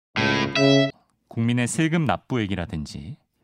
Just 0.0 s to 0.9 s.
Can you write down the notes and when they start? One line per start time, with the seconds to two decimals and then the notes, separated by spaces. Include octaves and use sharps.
0.17 C#2 A2
0.56 C#3 E5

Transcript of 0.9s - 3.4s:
국민의 세금 납부액이라든지